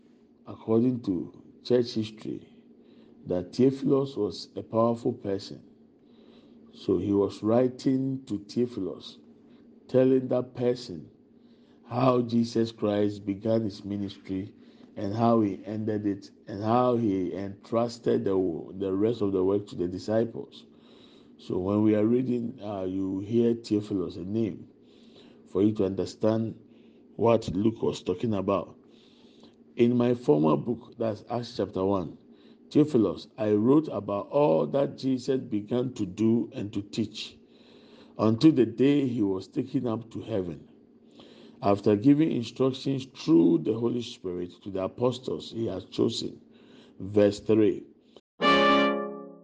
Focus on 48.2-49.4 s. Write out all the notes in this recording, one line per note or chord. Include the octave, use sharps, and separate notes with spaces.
F3 G#3 C#4 D5